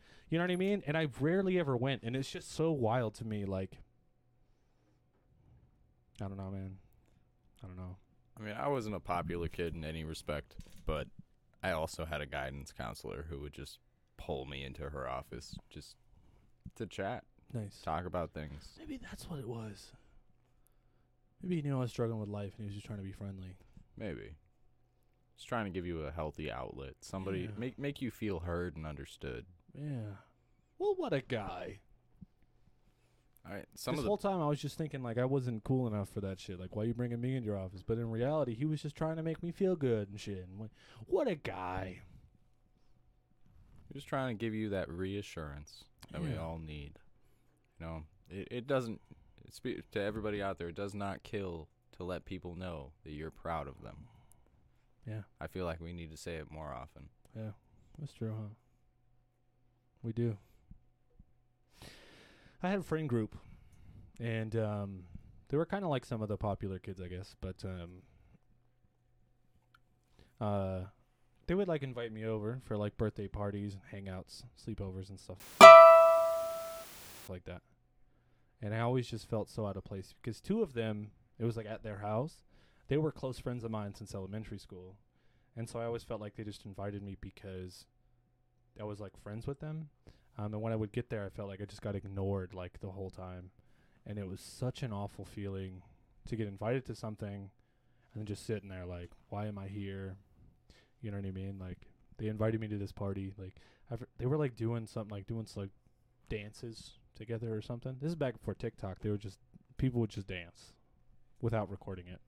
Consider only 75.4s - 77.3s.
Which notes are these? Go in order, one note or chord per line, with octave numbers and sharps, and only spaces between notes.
E5 B5 D6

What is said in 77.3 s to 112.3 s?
like that. And I always just felt so out of place because two of them, it was like at their house. They were close friends of mine since elementary school, and so I always felt like they just invited me because I was like friends with them. Um, and when I would get there, I felt like I just got ignored like the whole time, and it was such an awful feeling to get invited to something, and then just sitting there like, why am I here? You know what I mean? Like they invited me to this party, like I've, they were like doing something like doing like dances together or something. This is back before TikTok. They were just people would just dance without recording it.